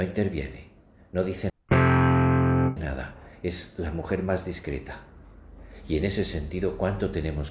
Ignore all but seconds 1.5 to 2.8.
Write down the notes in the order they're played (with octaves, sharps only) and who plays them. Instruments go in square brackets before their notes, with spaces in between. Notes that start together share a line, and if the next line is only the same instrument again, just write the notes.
[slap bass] F2 C3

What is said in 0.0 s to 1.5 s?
interviene, no dice